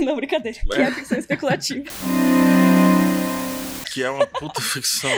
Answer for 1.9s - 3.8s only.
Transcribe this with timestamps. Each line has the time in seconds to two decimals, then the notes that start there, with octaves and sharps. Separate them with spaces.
2.01 F#3 C4 D4 E4 C5 D#5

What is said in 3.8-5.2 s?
que é uma puta ficção.